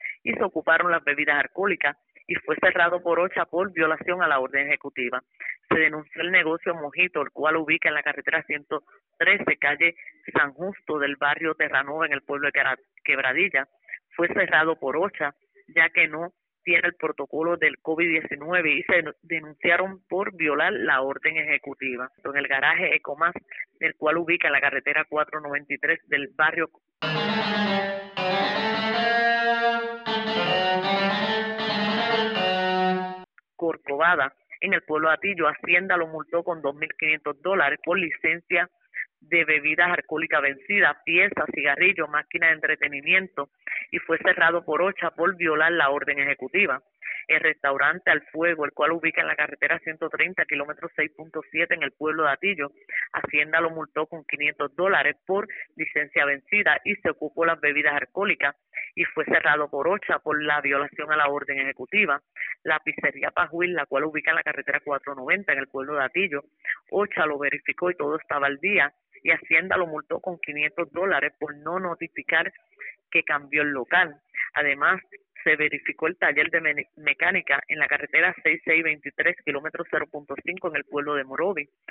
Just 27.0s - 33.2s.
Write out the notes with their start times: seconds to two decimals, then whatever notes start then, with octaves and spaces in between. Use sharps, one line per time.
27.03 D#3
27.16 G#3
27.29 A3
27.41 G#3
27.54 G#3
27.67 G3
28.18 F#3
28.31 G3
28.42 G#3
28.56 A3
28.74 A3
28.94 A#3
30.07 A3
30.28 A3
30.36 F3
30.47 F#3
30.84 G3
30.96 G3
31.10 G#3
31.22 A3
31.60 A3
31.69 G#3
31.79 G#3
31.89 A3
31.98 A#3
32.11 A3
32.36 F#3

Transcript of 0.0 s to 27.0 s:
y se ocuparon las bebidas alcohólicas y fue cerrado por OCHA por violación a la orden ejecutiva. Se denunció el negocio Mojito, el cual ubica en la carretera 113, calle San Justo del barrio Terranova en el pueblo de Quebradilla. Fue cerrado por OCHA, ya que no tiene el protocolo del COVID-19 y se denunciaron por violar la orden ejecutiva. En el garaje Ecomas, el cual ubica la carretera 493 del barrio